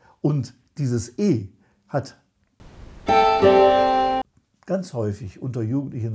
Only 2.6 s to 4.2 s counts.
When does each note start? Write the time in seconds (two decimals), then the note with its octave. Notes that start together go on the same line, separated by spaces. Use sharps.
3.08 A4 E5 G5
3.42 C4 G4 A4 D5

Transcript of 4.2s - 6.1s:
ganz häufig unter Jugendlichen